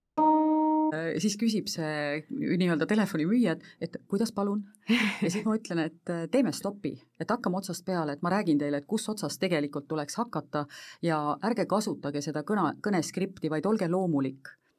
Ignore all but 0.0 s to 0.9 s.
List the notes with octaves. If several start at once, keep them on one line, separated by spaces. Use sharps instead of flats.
D#4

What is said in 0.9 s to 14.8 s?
siis küsib see nii-öelda telefonimüüja, et, et kuidas palun? ja siis ma ütlen, et teeme stopi, et hakkame otsast peale, et ma räägin teile, et kus otsast tegelikult tuleks hakata ja ärge kasutage seda kõne, kõneskripti, vaid olge loomulik